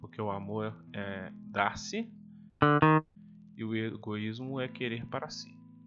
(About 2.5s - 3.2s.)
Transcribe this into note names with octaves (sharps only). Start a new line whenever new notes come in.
D3
D#3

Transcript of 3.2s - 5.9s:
e o egoísmo é querer para si.